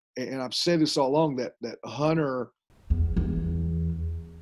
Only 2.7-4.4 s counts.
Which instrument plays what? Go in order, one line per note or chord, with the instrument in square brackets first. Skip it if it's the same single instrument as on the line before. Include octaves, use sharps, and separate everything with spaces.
[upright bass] E2
E2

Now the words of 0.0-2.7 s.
and I've said this all along, that that Hunter,